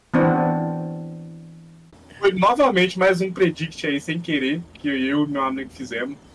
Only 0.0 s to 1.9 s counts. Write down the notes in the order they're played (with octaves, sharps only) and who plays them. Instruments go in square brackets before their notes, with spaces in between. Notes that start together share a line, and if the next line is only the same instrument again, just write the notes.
[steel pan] E3 B3 C4 D4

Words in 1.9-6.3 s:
foi novamente mais um predict aí, sem querer, que eu e meu amigo fizemos.